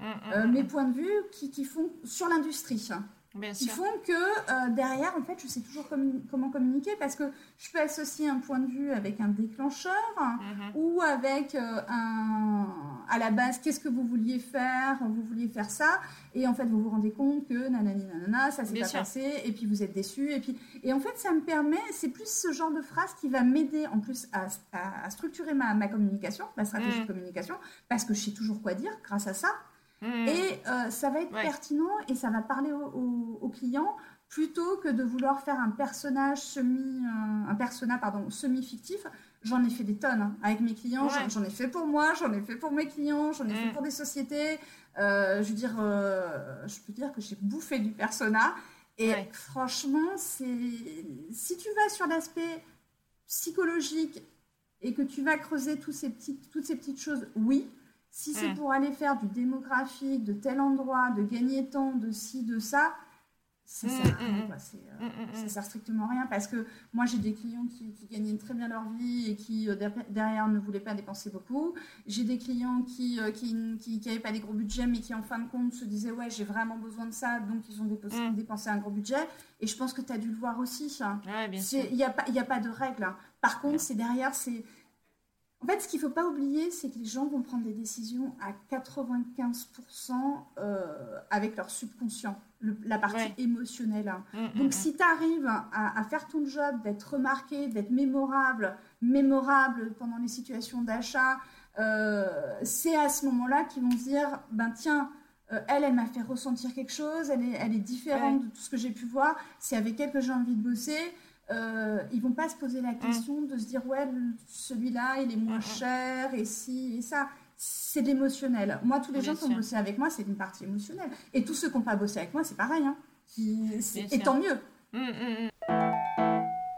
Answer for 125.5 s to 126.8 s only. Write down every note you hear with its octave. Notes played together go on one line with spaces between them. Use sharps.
E5
E3 A3 E4 F#5
G5
A5
G5
E3 A3 E4 F#5